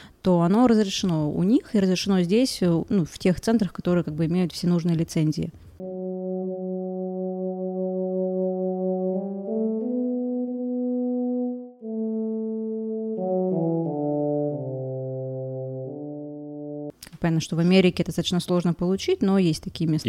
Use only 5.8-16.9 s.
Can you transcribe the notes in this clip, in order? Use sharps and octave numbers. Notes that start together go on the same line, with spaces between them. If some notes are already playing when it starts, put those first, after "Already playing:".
Already playing: F#3
F#3
G3
A3
B3
B3
A3
F#3
E3
D3
C3
D3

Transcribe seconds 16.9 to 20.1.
Понятно, что в Америке это достаточно сложно получить, но есть такие места.